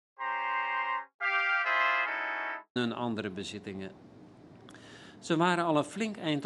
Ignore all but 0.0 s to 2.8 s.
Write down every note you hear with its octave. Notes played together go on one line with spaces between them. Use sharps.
C#4 G4 C5 A#5 C6
G4 F5
E4 F4 G#4 C5 D5 E5
G#3 C#4 D#4 E4 F#4 A4